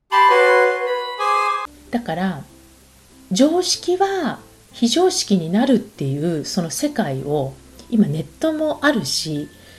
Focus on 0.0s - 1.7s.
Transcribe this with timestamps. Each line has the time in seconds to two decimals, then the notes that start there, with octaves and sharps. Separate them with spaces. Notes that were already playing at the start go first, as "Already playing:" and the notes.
0.12 G4 A5 B5 C6
0.30 F#4 B4 C#5 C6
0.86 B5
1.19 G#4 C5 G#5 D6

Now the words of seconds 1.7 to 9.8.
だから常識は非常識になるっていうその世界を今ネットもあるし